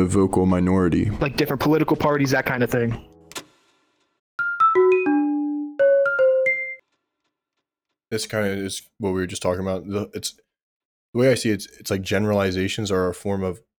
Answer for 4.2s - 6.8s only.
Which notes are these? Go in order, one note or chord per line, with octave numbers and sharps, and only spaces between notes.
F6
E6
F#4
D#7
D4
C#5
F6
C5
C7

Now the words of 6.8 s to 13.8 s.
This kind of is what we were just talking about. The, it's the way I see it. It's, it's like generalizations are a form of